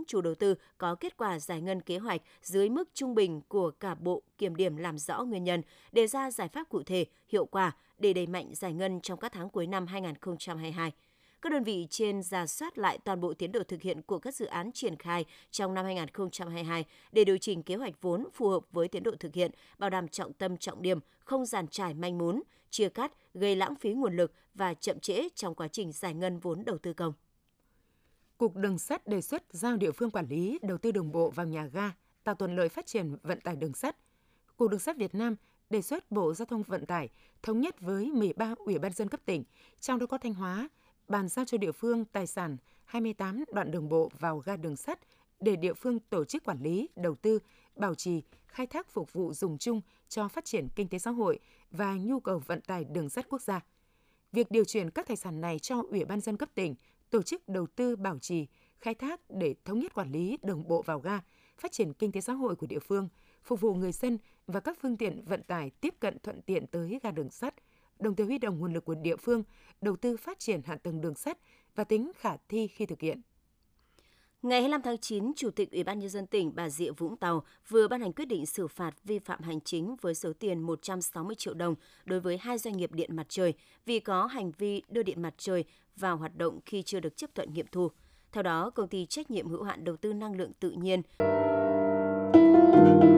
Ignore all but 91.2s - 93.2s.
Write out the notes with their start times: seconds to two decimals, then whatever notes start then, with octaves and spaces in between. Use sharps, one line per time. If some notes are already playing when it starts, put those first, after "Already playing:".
Already playing: G2 D#3 A#4 E5
92.34 E4
92.54 F4
92.73 G2 D#3 F4
93.01 E4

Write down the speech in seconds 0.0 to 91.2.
chủ đầu tư có kết quả giải ngân kế hoạch dưới mức trung bình của cả bộ kiểm điểm làm rõ nguyên nhân, đề ra giải pháp cụ thể, hiệu quả để đẩy mạnh giải ngân trong các tháng cuối năm 2022 các đơn vị trên ra soát lại toàn bộ tiến độ thực hiện của các dự án triển khai trong năm 2022 để điều chỉnh kế hoạch vốn phù hợp với tiến độ thực hiện, bảo đảm trọng tâm trọng điểm, không giàn trải manh mún, chia cắt, gây lãng phí nguồn lực và chậm trễ trong quá trình giải ngân vốn đầu tư công. Cục Đường sắt đề xuất giao địa phương quản lý đầu tư đồng bộ vào nhà ga, tạo thuận lợi phát triển vận tải đường sắt. Cục Đường sắt Việt Nam đề xuất Bộ Giao thông Vận tải thống nhất với 13 ủy ban dân cấp tỉnh, trong đó có Thanh Hóa, bàn giao cho địa phương tài sản 28 đoạn đường bộ vào ga đường sắt để địa phương tổ chức quản lý, đầu tư, bảo trì, khai thác phục vụ dùng chung cho phát triển kinh tế xã hội và nhu cầu vận tải đường sắt quốc gia. Việc điều chuyển các tài sản này cho Ủy ban dân cấp tỉnh tổ chức đầu tư bảo trì, khai thác để thống nhất quản lý đồng bộ vào ga, phát triển kinh tế xã hội của địa phương, phục vụ người dân và các phương tiện vận tải tiếp cận thuận tiện tới ga đường sắt– đồng thời huy động nguồn lực của địa phương, đầu tư phát triển hạ tầng đường sắt và tính khả thi khi thực hiện. Ngày 25 tháng 9, Chủ tịch Ủy ban nhân dân tỉnh Bà Rịa Vũng Tàu vừa ban hành quyết định xử phạt vi phạm hành chính với số tiền 160 triệu đồng đối với hai doanh nghiệp điện mặt trời vì có hành vi đưa điện mặt trời vào hoạt động khi chưa được chấp thuận nghiệm thu. Theo đó, công ty trách nhiệm hữu hạn đầu tư năng lượng tự nhiên